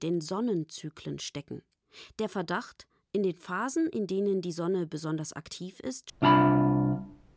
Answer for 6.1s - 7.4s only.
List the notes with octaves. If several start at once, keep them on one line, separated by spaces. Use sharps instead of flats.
C2 D4 F4 A#5 B5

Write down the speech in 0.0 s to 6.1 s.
den Sonnenzyklen stecken. Der Verdacht, in den Phasen, in denen die Sonne besonders aktiv ist,